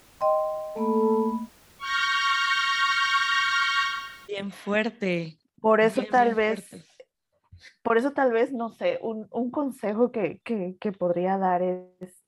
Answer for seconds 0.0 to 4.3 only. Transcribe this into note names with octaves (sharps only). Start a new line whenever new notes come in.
D#5 G5 C6
A3 A#3 A4 B5
C#6 F6 G6 A#6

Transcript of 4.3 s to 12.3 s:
Bien fuerte. Por eso bien, tal bien vez, fuerte. por eso tal vez, no sé, un, un consejo que, que, que podría dar es